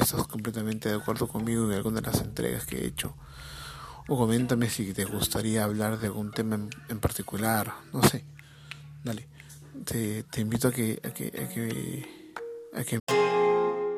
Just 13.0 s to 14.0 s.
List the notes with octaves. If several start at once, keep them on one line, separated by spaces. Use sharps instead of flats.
F3 A#3 C4 G#4